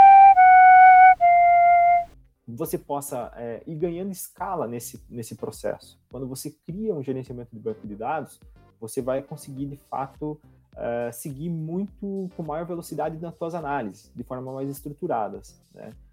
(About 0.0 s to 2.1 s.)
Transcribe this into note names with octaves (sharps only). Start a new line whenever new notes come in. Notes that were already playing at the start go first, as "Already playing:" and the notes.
Already playing: G5
F#5
F5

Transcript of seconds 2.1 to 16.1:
você possa é, ir ganhando escala nesse, nesse processo. Quando você cria um gerenciamento de banco de dados, você vai conseguir, de fato, é, seguir muito com maior velocidade nas suas análises, de forma mais estruturadas, né?